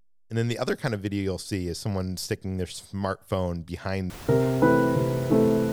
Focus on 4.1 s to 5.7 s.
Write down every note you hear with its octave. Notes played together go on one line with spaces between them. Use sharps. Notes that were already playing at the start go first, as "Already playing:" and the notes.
C3 A#4
E3 A3 C4 B4
C3
E3 A3 C4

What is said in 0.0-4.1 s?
And then the other kind of video you'll see is someone sticking their smartphone behind